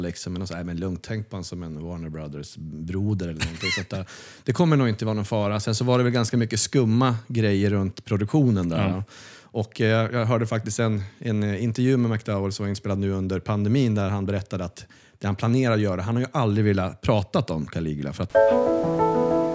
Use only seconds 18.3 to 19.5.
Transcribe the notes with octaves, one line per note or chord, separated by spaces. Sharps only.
A4 C#5 E5
B3
E4
E3
A4
B3
E4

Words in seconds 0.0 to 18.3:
Liksom? Men sa, "Nej, men lugnt, tänk på honom som en Warner Brothers broder eller någonting sånt där. Det kommer nog inte vara någon fara. Sen så var det väl ganska mycket skumma grejer runt produktionen där. Ja. Och eh, jag hörde faktiskt en, en intervju med McDowell som var inspelad nu under pandemin där han berättade att det han planerar att göra, han har ju aldrig velat prata om Caligula för att